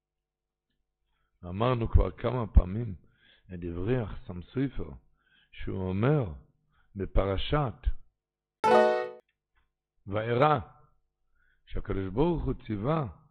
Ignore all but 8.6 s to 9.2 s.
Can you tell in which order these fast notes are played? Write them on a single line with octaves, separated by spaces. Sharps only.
A4 B4 F#4 D#5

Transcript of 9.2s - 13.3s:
וארא, שהקדוש ברוך הוא ציווה